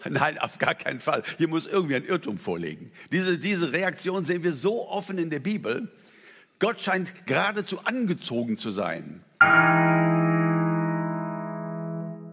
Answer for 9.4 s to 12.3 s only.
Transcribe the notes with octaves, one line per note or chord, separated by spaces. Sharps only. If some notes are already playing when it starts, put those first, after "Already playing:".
E3 G#3 D#4 G5 F6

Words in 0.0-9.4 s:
Nein, auf gar keinen Fall. Hier muss irgendwie ein Irrtum vorliegen. Diese, diese Reaktion sehen wir so offen in der Bibel. Gott scheint geradezu angezogen zu sein